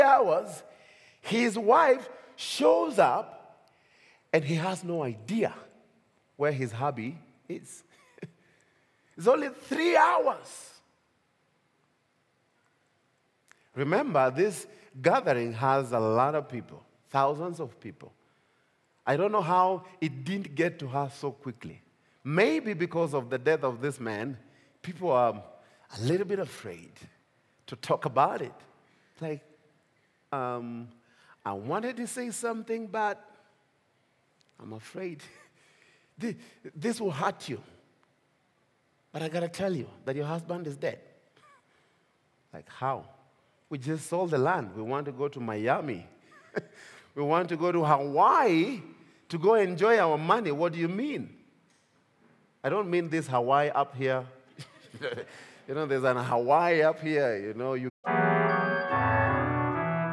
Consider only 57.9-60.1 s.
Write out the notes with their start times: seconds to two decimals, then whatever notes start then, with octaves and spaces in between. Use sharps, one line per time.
58.06 E3 F#3 A#3 B3 G4 G#4
58.49 C#5 G6
58.90 F2 A2 C#3 B3 C#5 A5
59.27 B2 D4
59.73 E3 E4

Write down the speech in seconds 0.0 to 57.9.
hours, his wife shows up and he has no idea where his hubby is. It's only three hours. Remember, this gathering has a lot of people, thousands of people. I don't know how it didn't get to her so quickly. Maybe because of the death of this man, people are a little bit afraid to talk about it. Like, um, I wanted to say something, but I'm afraid this will hurt you. But I gotta tell you that your husband is dead. Like, how? We just sold the land. We want to go to Miami. we want to go to Hawaii to go enjoy our money. What do you mean? I don't mean this Hawaii up here. you know, there's an Hawaii up here, you know, you